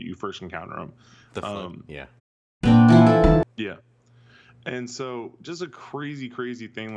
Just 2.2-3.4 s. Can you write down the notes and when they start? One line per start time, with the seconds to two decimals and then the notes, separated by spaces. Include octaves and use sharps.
2.63 A#2 B3 C4 D4
2.88 E3 F3 E4
3.07 A4
3.24 D#3 A5